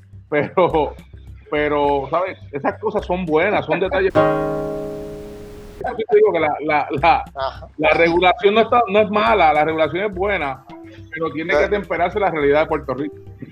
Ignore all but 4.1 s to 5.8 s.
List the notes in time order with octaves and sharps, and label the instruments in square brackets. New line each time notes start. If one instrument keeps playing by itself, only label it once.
[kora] D#3 G#3 C#4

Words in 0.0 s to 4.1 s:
Pero, pero, ¿sabes? Esas cosas son buenas, son detalles.